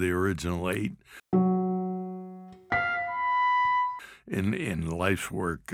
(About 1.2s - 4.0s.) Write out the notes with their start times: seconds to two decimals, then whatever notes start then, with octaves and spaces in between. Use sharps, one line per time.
1.33 F#3
2.72 F5 B6
3.09 B5